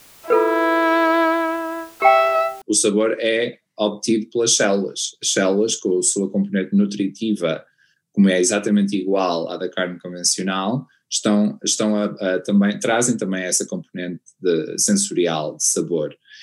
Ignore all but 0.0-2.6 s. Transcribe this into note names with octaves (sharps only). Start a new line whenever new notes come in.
E4 F4 A4 B4
G4 E5 G5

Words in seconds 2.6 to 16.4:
O sabor é obtido pelas células. As células, com a sua componente nutritiva, como é exatamente igual à da carne convencional, estão, estão a, a, também, trazem também essa componente de, sensorial, de sabor.